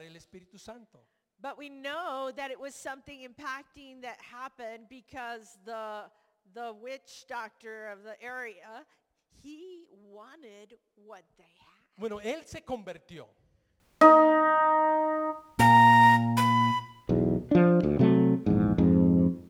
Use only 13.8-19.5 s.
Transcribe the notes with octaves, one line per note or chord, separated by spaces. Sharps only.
D#4
A#2 A#5
B5
B1 E2
F3 D4
D2
C3 F#3 A3
A#1 E2 G#2
F2 G#2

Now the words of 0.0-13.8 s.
el Espíritu Santo. But we know that it was something impacting that happened because the the witch doctor of the area, he wanted what they had. Bueno, él se convirtió